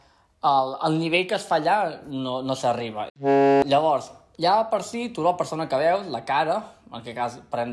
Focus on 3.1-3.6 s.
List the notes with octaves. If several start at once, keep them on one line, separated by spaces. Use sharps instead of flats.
C#3